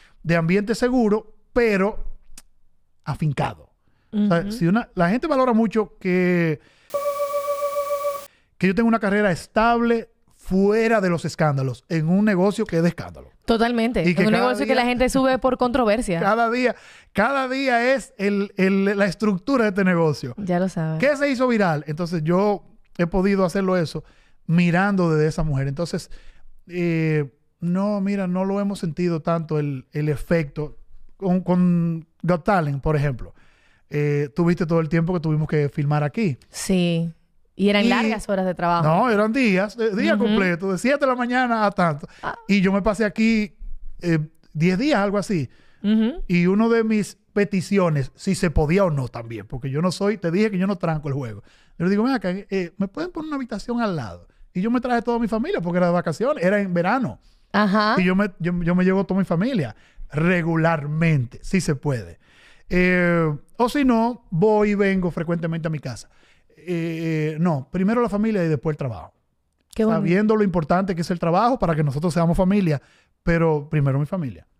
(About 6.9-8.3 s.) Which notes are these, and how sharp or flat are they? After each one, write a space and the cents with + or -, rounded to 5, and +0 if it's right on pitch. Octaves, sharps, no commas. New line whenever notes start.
D5 -45